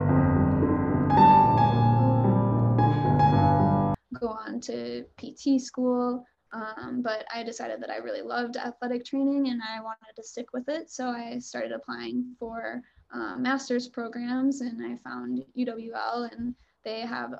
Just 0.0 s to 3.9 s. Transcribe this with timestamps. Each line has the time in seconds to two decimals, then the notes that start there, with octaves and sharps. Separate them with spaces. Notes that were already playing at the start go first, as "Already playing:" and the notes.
Already playing: G1 D3
0.09 F2
0.36 G3
0.62 D3
0.90 G1
1.10 G#5
1.17 G3 A5
1.43 A#1
1.58 G#5
1.71 A#2
1.98 C4
2.24 G3
2.52 A#1
2.78 D3 G#5
3.05 G1
3.19 G#5
3.32 G2
3.59 G3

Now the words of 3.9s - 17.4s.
go on to PT school. Um, but I decided that I really loved athletic training and I wanted to stick with it. So I started applying for uh, master's programs and I found UWL and they have